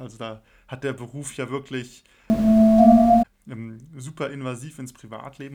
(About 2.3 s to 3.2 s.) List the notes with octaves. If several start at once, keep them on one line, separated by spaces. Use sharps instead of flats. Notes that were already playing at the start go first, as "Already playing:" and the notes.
Already playing: A3
A#3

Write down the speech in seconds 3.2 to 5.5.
ähm, super invasiv ins Privatleben.